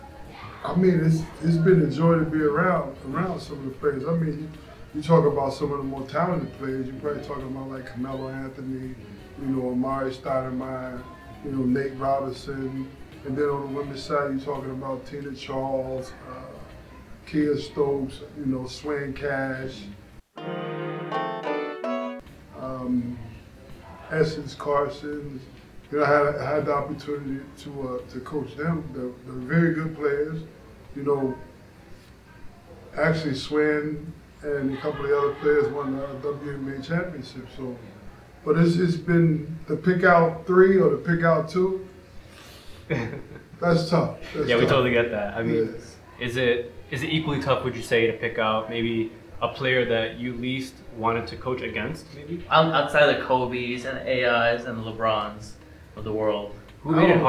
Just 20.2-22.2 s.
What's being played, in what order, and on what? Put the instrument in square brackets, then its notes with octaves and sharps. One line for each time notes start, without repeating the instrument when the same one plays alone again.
[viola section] D#3 F3 G#3 [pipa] F4
[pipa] A3 C4
[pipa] D#3 B3 D4 [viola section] F#4 A4
[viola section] B3 C#5 [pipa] E5